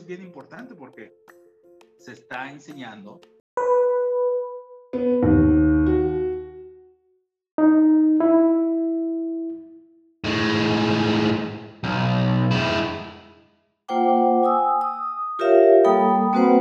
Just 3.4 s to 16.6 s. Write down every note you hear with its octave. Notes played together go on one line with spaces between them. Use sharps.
B4
B3
D#2
F#4
D#4
E4
A2 G#3
B1
G#3 E4
A#3 F4 C5 F#5 G5 D6
G#5 D#6 E6
D#6
F4 G4 A#4 C#5 E5 F5
G3 A#3 A4 G5 B5 D#6
A#3 C4 F#4 B4 C5 F#5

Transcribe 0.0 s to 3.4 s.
bien importante porque se está enseñando